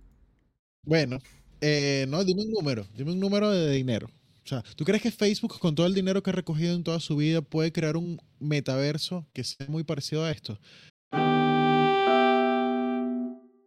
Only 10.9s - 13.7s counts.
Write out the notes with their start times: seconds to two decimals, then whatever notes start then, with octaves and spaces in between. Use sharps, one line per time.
11.13 D3 D#3 B3 G4
12.07 B3 F#4 E5